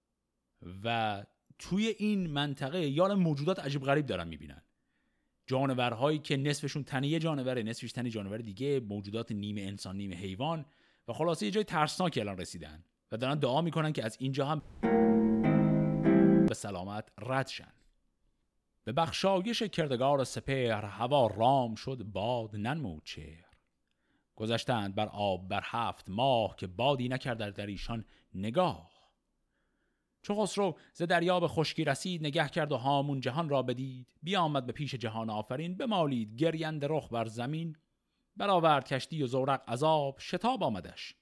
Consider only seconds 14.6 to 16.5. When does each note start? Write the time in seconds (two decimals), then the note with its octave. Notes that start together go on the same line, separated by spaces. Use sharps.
14.83 A2 F#3 A#3
15.44 D#3 G#3 C4 E4
16.03 A2 E3 G3 C4 E4